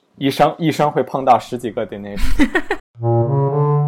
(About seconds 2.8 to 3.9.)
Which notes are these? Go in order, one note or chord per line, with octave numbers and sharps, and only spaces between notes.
A#2
C#3
D3